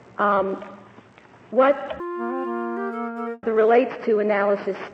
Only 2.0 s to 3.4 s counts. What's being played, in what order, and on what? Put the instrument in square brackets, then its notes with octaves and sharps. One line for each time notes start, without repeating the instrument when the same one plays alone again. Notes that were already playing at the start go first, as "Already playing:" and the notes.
Already playing: [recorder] F4
[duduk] A#3
C4
A#3
[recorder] G4
A4
A4
A#4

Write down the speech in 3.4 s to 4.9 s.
the relates to analysis